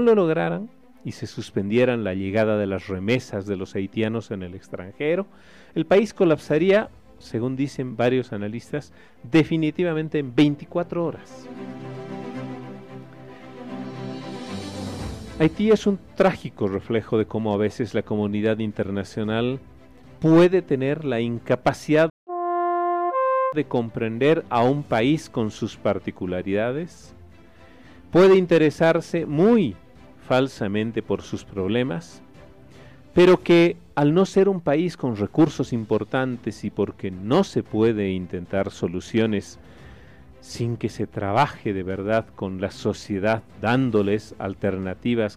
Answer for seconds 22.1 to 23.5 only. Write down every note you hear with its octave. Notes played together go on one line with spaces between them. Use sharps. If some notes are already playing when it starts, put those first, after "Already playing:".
F4
C5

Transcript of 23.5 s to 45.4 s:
de comprender a un país con sus particularidades, puede interesarse muy falsamente por sus problemas, pero que al no ser un país con recursos importantes y porque no se puede intentar soluciones sin que se trabaje de verdad con la sociedad dándoles alternativas